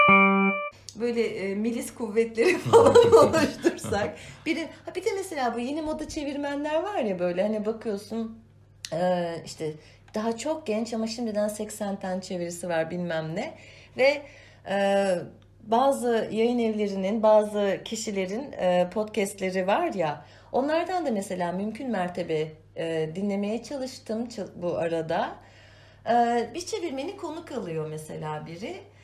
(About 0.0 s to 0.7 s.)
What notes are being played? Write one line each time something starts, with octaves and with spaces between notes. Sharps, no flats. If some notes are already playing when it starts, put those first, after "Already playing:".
Already playing: D5
G3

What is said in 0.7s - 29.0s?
böyle e, milis kuvvetleri falan oluştursak. Bir de, ha bir de mesela bu yeni moda çevirmenler var ya böyle hani bakıyorsun e, işte daha çok genç ama şimdiden 80 tane çevirisi var bilmem ne ve e, bazı yayın evlerinin bazı kişilerin e, podcastleri var ya Onlardan da mesela mümkün mertebe e, dinlemeye çalıştım bu arada. E, bir çevirmeni konuk alıyor mesela biri